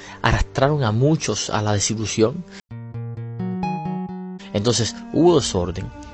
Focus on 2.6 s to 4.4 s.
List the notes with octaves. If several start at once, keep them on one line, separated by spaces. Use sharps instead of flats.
A#2
A#2
A#2
F#3
D#3 G#5
F#3
F#3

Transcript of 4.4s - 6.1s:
entonces hubo desorden,